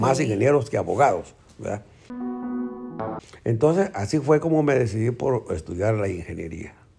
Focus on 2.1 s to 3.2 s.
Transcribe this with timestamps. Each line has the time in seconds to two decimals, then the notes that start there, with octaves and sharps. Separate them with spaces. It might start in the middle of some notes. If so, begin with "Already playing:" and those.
Already playing: B3
2.20 F#4
2.43 B3
2.66 B3
2.90 E3
2.99 A2